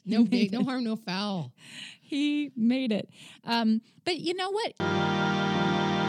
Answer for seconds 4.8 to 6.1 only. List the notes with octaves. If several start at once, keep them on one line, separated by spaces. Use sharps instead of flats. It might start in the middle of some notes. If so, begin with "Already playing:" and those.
Already playing: G2 D#3 F3 G3 A#3 F4
F3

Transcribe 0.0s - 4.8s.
No big, no harm, no foul. he made it. Um, but you know what?